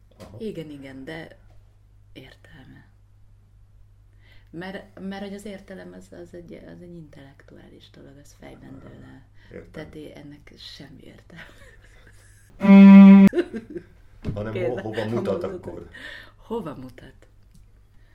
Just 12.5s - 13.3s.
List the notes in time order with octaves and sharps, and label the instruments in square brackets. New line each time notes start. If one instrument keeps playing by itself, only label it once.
[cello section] G3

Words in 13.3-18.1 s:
Hanem ho- hova mutat hova akkor? Hova mutat?